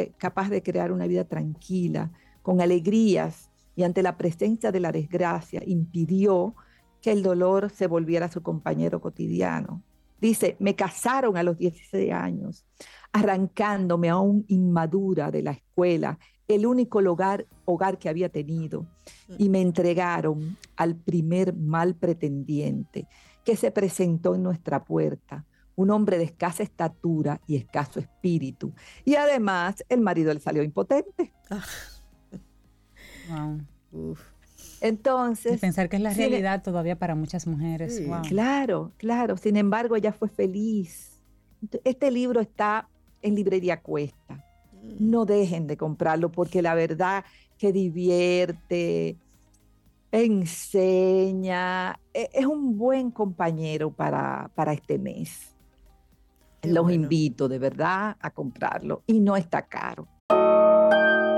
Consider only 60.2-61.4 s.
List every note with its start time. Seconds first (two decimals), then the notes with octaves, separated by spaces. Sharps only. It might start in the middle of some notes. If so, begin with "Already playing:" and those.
60.30 A2 F#3 A3 D#5
60.91 G5